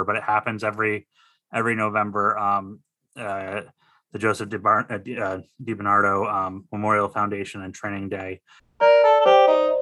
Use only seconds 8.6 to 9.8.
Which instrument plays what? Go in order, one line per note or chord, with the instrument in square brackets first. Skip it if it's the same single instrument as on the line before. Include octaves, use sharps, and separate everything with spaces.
[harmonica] A#4 [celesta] D5
[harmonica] A4
A4
[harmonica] G4 [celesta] C5
[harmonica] D#4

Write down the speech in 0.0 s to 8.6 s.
But it happens every every November. Um, uh, the Joseph DiBar- uh, uh DiBernardo um, Memorial Foundation and Training Day.